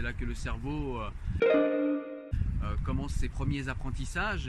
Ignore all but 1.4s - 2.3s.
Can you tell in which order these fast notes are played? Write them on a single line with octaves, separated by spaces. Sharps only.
A#4 C5 D#5 D4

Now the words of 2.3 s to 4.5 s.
euh, commence ses premiers apprentissages.